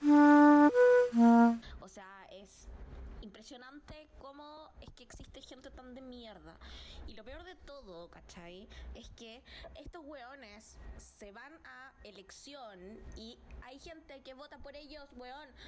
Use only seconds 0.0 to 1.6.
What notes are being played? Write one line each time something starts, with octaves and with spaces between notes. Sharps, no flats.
D4
B4
A#3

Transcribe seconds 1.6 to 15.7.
O sea, es impresionante cómo es que existe gente tan de mierda. Y lo peor de todo, ¿cachai? Es que estos weones se van a elección y hay gente que vota por ellos, weón.